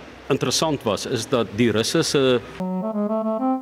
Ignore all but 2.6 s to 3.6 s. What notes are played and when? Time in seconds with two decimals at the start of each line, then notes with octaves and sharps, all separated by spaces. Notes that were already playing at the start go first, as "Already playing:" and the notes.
Already playing: F#3
2.82 A3
2.92 G#3
3.08 A3
3.23 A3
3.40 C4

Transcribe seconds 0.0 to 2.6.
interessant was is dat die Russe se